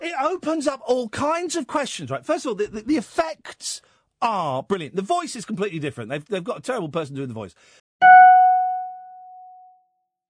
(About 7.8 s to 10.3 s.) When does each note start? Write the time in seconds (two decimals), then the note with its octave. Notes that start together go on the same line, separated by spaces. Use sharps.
8.02 F#5